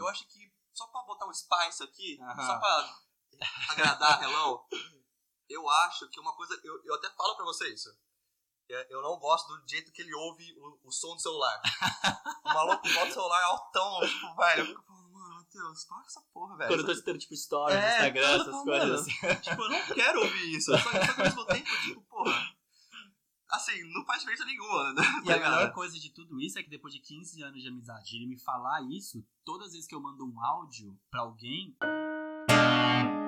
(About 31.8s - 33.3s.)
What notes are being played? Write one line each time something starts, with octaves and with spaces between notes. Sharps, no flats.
D#4 F#6
B2 G#3 D4 D#5 F5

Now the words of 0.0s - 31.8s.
Eu acho que só pra botar um spice aqui, Aham. só pra agradar Hello, eu acho que uma coisa. Eu, eu até falo pra você isso. É, Eu não gosto do jeito que ele ouve o, o som do celular. o maluco bota o celular altão, tipo, velho. Eu fico falando, mano, Matheus, para essa porra, velho. Quando eu tô escutando, tipo, stories É, Instagram, essas tô coisas falando. assim. Tipo, eu não quero ouvir isso. Só, só que ao mesmo tempo, tipo, porra. Assim, não faz diferença nenhuma, né? E a Tá melhor coisa de tudo isso é que depois de 15 anos de amizade, ele me falar isso, todas as vezes que eu mando um áudio pra alguém,